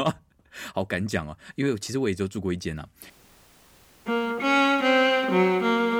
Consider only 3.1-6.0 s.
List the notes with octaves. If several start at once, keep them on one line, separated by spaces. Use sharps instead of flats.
A#3
C#4
C4
F#3
A#3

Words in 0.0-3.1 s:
好敢讲哦，因为其实我也就住过一间啊。